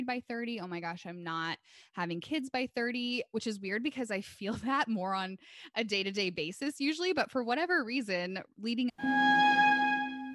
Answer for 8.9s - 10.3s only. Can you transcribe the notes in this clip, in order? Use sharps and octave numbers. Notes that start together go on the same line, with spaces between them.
C4 G#5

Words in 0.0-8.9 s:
by 30. Oh my gosh, I'm not having kids by 30, which is weird because I feel that more on a day to day basis usually. But for whatever reason, leading